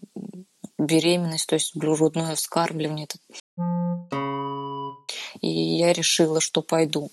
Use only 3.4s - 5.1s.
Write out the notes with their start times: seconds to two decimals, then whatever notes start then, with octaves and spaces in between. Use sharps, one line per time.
3.57 F3
4.12 C#3 B5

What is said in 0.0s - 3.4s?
беременность, то есть грудное вскармливание,